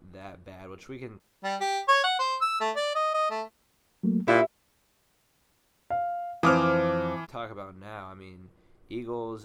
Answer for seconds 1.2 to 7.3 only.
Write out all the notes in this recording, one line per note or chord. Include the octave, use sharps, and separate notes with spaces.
G3
G4
C#5
F#5
C5
E6
A3
D5
D#5
D#5
A3
F#3 A3 A#3
A#2 E4 G4
F5
F2 E3 C5 D6 D#6 F6